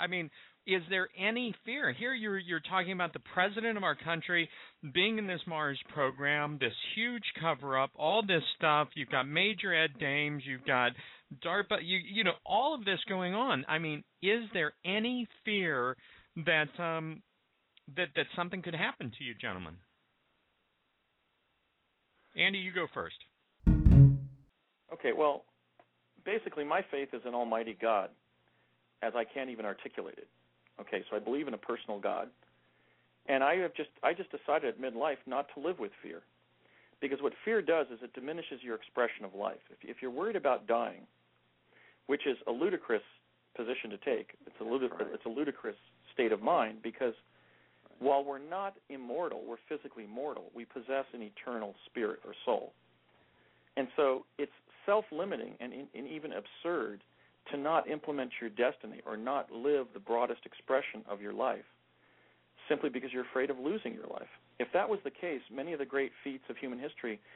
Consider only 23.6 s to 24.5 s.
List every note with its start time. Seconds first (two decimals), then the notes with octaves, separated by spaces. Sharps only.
23.67 D#3
23.86 B2
23.91 C#3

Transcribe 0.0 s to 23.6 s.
I mean, is there any fear here? You're you're talking about the president of our country being in this Mars program, this huge cover up, all this stuff. You've got Major Ed Dames, you've got DARPA, you you know, all of this going on. I mean, is there any fear that um that that something could happen to you, gentlemen. Andy, you go first.